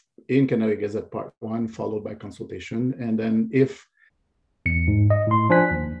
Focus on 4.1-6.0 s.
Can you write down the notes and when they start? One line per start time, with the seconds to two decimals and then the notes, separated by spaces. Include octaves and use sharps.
4.66 E2 C#7
4.88 G#2
5.10 D#5
5.27 A2 C6
5.50 F3 D4 C5 G#5 F#6 B6
5.71 D#2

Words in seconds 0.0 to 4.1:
in Canada Gazette Part 1, followed by consultation. And then if